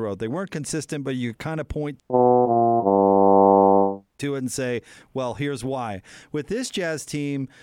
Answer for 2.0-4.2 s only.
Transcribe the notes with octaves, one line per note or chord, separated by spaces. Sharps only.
B2
A#2
G2